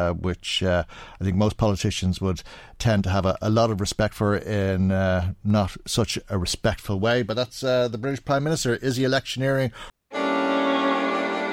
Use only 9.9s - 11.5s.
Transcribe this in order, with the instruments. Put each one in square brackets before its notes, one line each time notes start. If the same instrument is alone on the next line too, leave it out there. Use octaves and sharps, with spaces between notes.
[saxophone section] A2 G3 A#3 D4 [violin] C#4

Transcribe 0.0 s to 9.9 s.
which I think most politicians would tend to have a, a lot of respect for in not such a respectful way. But that's the British Prime Minister. Is he electioneering